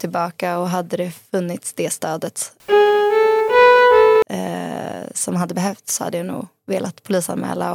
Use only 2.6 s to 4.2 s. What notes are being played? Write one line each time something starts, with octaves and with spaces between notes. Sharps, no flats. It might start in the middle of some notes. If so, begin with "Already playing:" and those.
G#4
A4
B4
A4